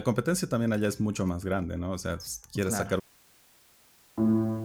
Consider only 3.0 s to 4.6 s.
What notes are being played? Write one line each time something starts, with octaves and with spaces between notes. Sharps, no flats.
A2